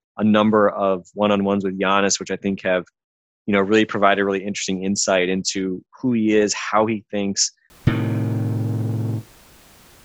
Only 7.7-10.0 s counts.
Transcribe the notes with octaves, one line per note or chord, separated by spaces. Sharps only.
A2 C3 D#3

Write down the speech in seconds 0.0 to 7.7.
a number of one-on-ones with Giannis, which I think have you know, really provide a really interesting insight into who he is, how he thinks.